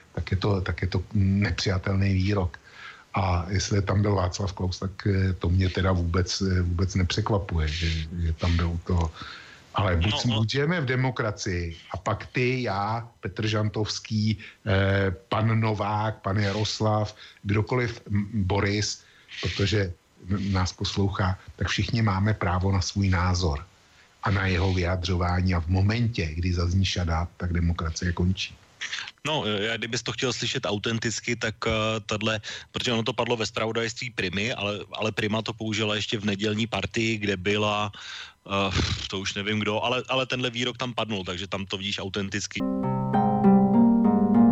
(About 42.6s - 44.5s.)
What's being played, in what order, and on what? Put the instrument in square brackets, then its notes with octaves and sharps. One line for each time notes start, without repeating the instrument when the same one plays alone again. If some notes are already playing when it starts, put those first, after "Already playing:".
Already playing: [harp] G3 C4
C3
G#2 G5
G3
A#3
G#2
A#2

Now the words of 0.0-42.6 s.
tak je to, tak je to nepřijatelný výrok. A jestli tam byl Václav Klaus, tak e, to mě teda vůbec, e, vůbec nepřekvapuje, že, že tam byl to ale buď, no, no. buď žijeme v demokracii a pak ty, já, Petr Žantovský, eh, pan Novák, pan Jaroslav, kdokoliv, Boris, protože nás poslouchá, tak všichni máme právo na svůj názor a na jeho vyjadřování a v momentě, kdy zazní šadá, tak demokracie končí. No, já kdybys to chtěl slyšet autenticky, tak uh, tahle, protože ono to padlo ve spravodajství Primy, ale, ale Prima to použila ještě v nedělní partii, kde byla Uh, to už nevím kdo, ale, ale tenhle výrok tam padnul, takže tam to vidíš autenticky,